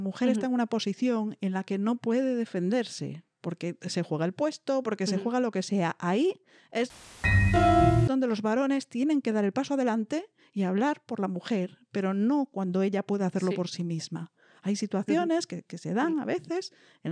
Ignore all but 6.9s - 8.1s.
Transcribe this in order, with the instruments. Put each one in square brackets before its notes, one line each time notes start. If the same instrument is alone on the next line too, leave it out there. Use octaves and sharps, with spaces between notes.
[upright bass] F1 G2 [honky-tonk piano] A#6 B6 D#7
[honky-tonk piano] E4 F4
[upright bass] A#2 D#3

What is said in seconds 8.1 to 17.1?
donde los varones tienen que dar el paso adelante y hablar por la mujer, pero no cuando ella puede hacerlo por sí misma. Hay situaciones que, se dan a veces en